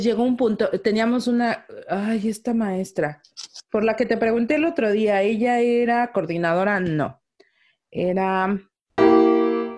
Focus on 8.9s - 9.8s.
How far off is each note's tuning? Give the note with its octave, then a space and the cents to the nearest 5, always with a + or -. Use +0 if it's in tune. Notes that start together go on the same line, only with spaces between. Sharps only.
A#3 +0 E4 +0 G4 -25